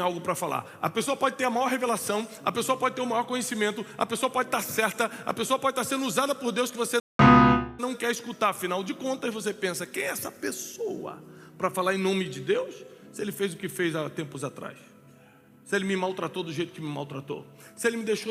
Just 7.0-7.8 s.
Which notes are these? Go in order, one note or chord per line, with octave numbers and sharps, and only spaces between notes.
C#2 B2 B3